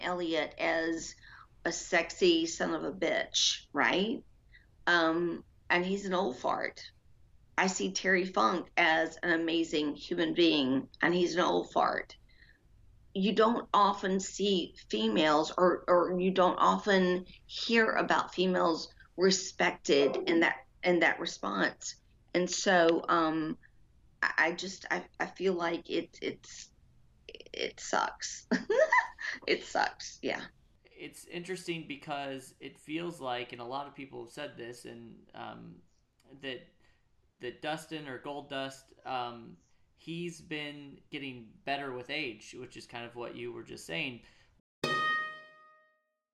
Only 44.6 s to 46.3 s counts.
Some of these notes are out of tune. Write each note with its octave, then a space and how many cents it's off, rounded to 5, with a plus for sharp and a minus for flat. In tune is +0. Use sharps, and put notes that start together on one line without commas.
D#5 +0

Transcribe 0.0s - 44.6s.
elliott as a sexy son of a bitch right? Um and he's an old fart. I see terry funk as an amazing human being and he's an old fart you don't often see females or or you don't often hear about females respected in that in that response and so um I just I, I feel like it it's it sucks. it sucks. Yeah. It's interesting because it feels like, and a lot of people have said this, and um, that that Dustin or Goldust, um, he's been getting better with age, which is kind of what you were just saying.